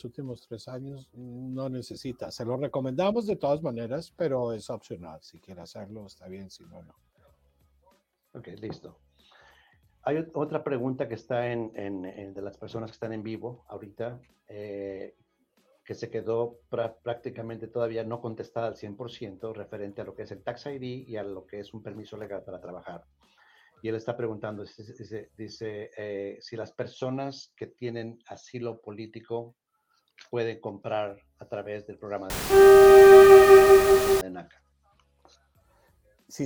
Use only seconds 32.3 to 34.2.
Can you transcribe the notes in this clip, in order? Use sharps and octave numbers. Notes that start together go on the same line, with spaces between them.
G4 D#5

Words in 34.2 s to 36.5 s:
de NACA. Si